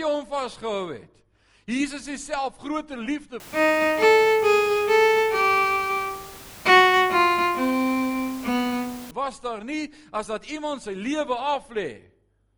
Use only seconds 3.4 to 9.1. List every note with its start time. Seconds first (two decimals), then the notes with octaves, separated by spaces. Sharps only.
3.54 D#4
3.98 A4
4.43 G#4
4.88 A4
5.32 G4
6.65 F#4
7.10 F4
7.55 C4
8.44 B3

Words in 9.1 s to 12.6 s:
was daar nie as dat iemand sy lewe aflê.